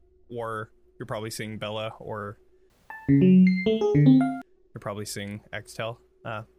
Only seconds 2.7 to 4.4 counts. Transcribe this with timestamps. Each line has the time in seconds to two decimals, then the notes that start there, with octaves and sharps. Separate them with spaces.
2.90 A5
3.09 C#3
3.21 F#3
3.47 C7
3.66 A3
3.81 G#4
3.95 D3
4.06 C4
4.21 F5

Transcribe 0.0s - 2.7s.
or you're probably seeing Bella, or